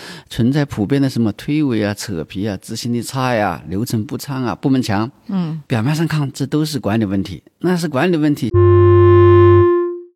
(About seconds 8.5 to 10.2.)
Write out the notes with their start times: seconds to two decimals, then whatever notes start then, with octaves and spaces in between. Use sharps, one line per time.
8.54 G2 F4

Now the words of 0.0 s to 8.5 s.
存在普遍的什么推诿啊、扯皮啊、执行力差呀、流程不畅啊、部门墙，嗯，表面上看这都是管理问题，那是管理问题。